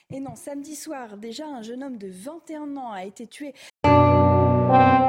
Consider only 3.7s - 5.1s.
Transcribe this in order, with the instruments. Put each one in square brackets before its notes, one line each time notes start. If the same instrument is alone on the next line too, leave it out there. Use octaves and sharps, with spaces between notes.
[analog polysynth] F#2 B2 [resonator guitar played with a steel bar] D4
[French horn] C4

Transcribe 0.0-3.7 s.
Et non, samedi soir, déjà, un jeune homme de 21 ans a été tué